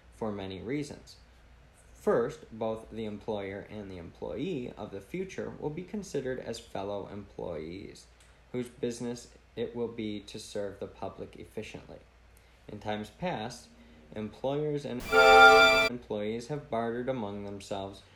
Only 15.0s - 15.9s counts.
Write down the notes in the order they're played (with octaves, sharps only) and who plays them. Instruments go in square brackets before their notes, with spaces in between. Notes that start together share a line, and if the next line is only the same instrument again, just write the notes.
[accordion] C4 A4 [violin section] E5 D6 D7 [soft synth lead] F6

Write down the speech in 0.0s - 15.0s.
for many reasons. First, both the employer and the employee of the future will be considered as fellow employees, whose business it will be to serve the public efficiently. In times past, employers and